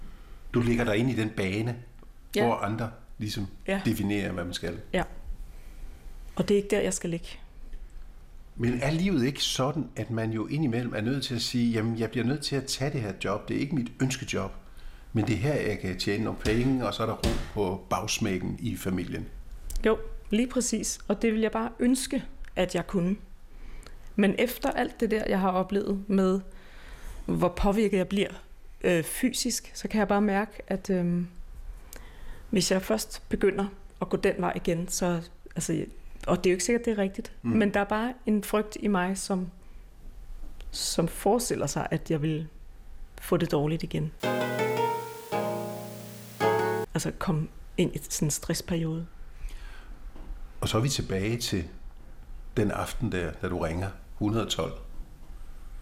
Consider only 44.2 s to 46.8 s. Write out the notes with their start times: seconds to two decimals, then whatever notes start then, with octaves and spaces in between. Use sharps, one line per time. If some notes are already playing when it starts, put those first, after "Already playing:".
44.23 B2 G#3 C5
44.41 B4
44.59 A4
44.77 A#4
45.32 A#2 F3 G#3
46.40 A2 F#3 A3 G#4
46.59 F#4